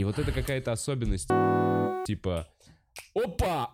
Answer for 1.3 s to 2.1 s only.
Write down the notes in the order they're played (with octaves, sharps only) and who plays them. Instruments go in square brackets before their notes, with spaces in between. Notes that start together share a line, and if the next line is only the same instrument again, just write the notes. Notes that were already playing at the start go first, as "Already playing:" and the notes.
Already playing: [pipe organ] G#2 E3 B3 D4 [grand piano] F#4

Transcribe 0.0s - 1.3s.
вот это какая-то особенность,